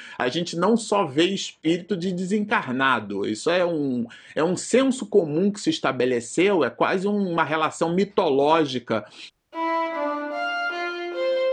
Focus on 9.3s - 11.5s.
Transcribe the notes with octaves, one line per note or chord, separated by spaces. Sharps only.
E4
D4
F5
F4
C5